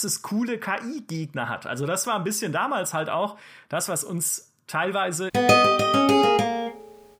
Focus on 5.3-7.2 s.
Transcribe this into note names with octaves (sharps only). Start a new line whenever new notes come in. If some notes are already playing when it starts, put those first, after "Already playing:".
B3
D#5
G4
D#5
C#4
G#4
A#3
A#3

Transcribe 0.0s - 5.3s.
es coole KI-Gegner hat. Also das war ein bisschen damals halt auch das, was uns teilweise